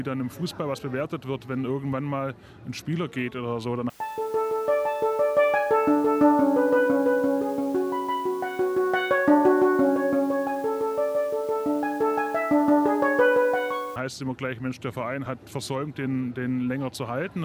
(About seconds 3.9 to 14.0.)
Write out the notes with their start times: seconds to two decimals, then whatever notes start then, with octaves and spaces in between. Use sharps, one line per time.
4.00 A5
4.18 A4
4.34 A4
4.51 A4
4.68 D5
4.85 A5
5.02 A4
5.19 D5
5.37 D5
5.54 G#5
5.71 A4
5.87 D4
6.04 A4
6.21 D4
6.39 C#4
6.56 B4
6.73 B4
6.90 C#4
7.06 B4
7.24 C#4
7.41 G#4
7.58 C#4
7.75 F#4
7.92 B5
8.09 B5
8.25 F#4
8.42 F#5
8.59 F#4
8.76 F#4
8.94 F#5
9.11 C#5
9.28 D4
9.45 F#4
9.62 F#4
9.79 C#4
9.96 C#5
10.13 C#4
10.30 C#5
10.47 G#5
10.64 A4
10.81 A4
10.98 D5
11.15 D5
11.32 A4
11.49 A4
11.66 D4
11.83 G#5
12.00 A4
12.17 G#5
12.34 E5
12.51 D4
12.68 D4
12.86 G#4
13.02 C#5
13.19 B4
13.36 B4
13.53 F#5
13.71 C#6